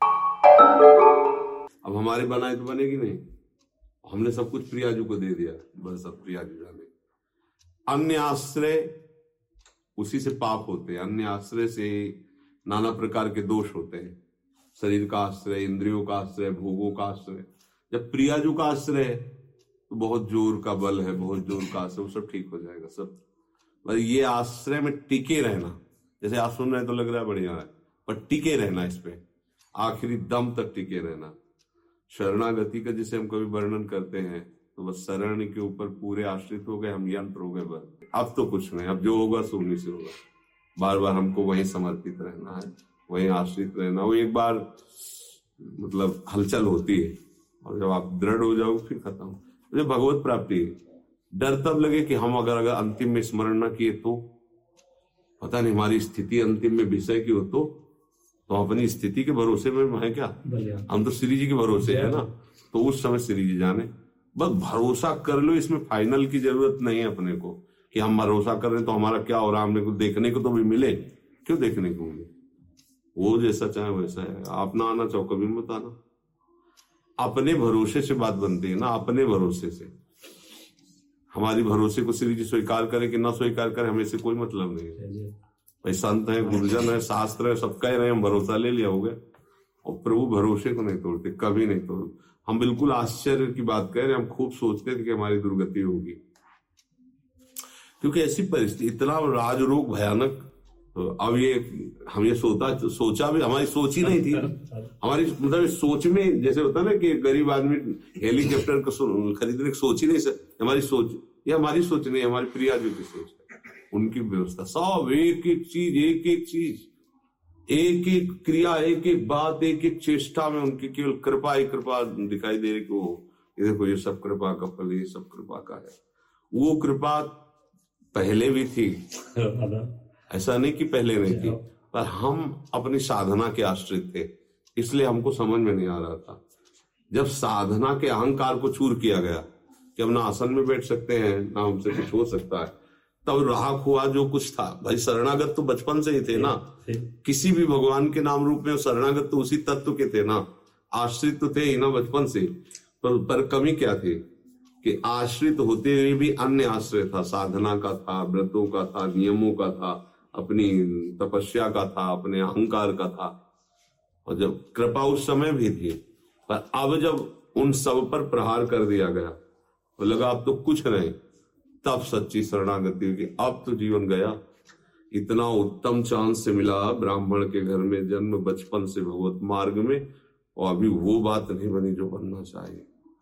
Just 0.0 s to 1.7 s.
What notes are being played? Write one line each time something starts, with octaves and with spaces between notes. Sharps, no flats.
G#5 A#5 C#6
C#5 D5 F5 F#5 G#5 A#5
C#4 D4 E4 B4 E6
A4 D5 F#5
F#4 G#4 A5
A#5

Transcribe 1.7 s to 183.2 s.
अब हमारे बनाए तो बनेगी नहीं। हमने सब कुछ प्रियाजू को दे दिया बस अब प्रियाजू जाने। अन्य आश्रय उसी से पाप होते हैं। अन्य आश्रय से नाना प्रकार के दोष होते हैं। शरीर का आश्रय, इंद्रियों का आश्रय, भोगों का आश्रय। जब प्रियाजू का आश्रय है तो बहुत ज़ोर का बल है, बहुत ज़ोर का आश्रय, वो सब ठीक हो जाएगा, सब। पर ये आश्रय में टिके रहना, जैसे आप सुन रहे तो लग रहा है बढ़िया है, पर टिके रहना इस पे। आखिरी दम तक टिके रहना। शरणागति का जिसे हम कभी वर्णन करते हैं तो बस शरण के ऊपर पूरे आश्रित हो गए, हम यंत्र हो गए, बस। अब तो कुछ नहीं, अब जो होगा सो नहीं से होगा। बार बार हमको वही समर्पित रहना है वही आश्रित रहना वो एक बार मतलब हलचल होती है और जब आप दृढ़ हो जाओ फिर खत्म। जब भगवत प्राप्ति डर तब लगे कि हम अगर अगर अंतिम में स्मरण न किए तो पता नहीं हमारी स्थिति अंतिम में विषय की हो तो तो अपनी स्थिति के भरोसे में है क्या? हम तो श्री जी के भरोसे है ना। तो उस समय श्री जी जाने। बस भरोसा कर लो इसमें फाइनल की ज़रूरत नहीं है अपने को। कि हम भरोसा कर रहे हैं तो हमारा क्या हो रहा हमने को देखने को तो भी मिले। क्यों देखने को मिले? वो जैसा चाहे वैसा है। आप ना आना चाहो कभी मत आना। अपने भरोसे से बात बनती है ना अपने भरोसे से। हमारी भरोसे को श्री जी स्वीकार करे कि ना स्वीकार करे हमें से कोई मतलब नहीं है। भाई संत है गुरुजन है शास्त्र है सब कह रहे हैं हम भरोसा ले लिया हो गया। और प्रभु भरोसे को नहीं तोड़ते कभी नहीं तोड़ते। हम बिल्कुल आश्चर्य की बात कह रहे हैं हम खूब सोचते थे कि हमारी दुर्गति होगी। क्योंकि ऐसी परिस्थिति, इतना राजरोग भयानक तो अब ये, हम ये सोचा सोचा भी, हमारी सोच ही नहीं थी। हमारी मतलब सोच में, जैसे होता ना कि गरीब आदमी हेलीकॉप्टर खरीदने की सोच ही नहीं सकते हमारी सोच, ये हमारी सोच नहीं हमारी प्रिया जी की सोच है। उनकी व्यवस्था, सब एक एक चीज़, एक एक चीज़, एक एक क्रिया, एक एक बात, एक एक चेष्टा में उनकी केवल कृपा ही कृपा दिखाई दे रही कि वो देखो, ये सब कृपा का फल, ये सब कृपा का है। वो कृपा पहले भी थी। ऐसा नहीं कि पहले नहीं थी पर हम अपनी साधना के आश्रित थे इसलिए हमको समझ में नहीं आ रहा था। जब साधना के अहंकार को चूर किया गया कि हम ना आसन में बैठ सकते हैं ना हमसे कुछ हो सकता है तब राहक हुआ जो कुछ था। भाई शरणागत तो बचपन से ही थे ना। किसी भी भगवान के नाम रूप में शरणागत तो उसी तत्व के थे ना। आश्रित तो थे ही ना बचपन से। पर, पर कमी क्या थी? कि आश्रित होते हुए भी अन्य आश्रय था, साधना का था, व्रतों का था, नियमों का था, अपनी तपस्या का था, अपने अहंकार का था। और जब कृपा उस समय भी थी, पर अब जब उन सब पर प्रहार कर दिया गया तो लगा अब तो कुछ नहीं, तब सच्ची शरणागति होगी अब तो जीवन गया। इतना उत्तम चांस से मिला ब्राह्मण के घर में जन्म, बचपन से भगवत मार्ग में, और अभी वो बात नहीं बनी जो बनना चाहिए।